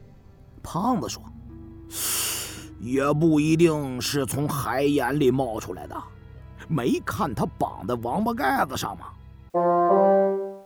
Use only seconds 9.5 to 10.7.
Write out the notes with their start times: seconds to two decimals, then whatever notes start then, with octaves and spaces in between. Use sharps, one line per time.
9.54 F3
9.89 G3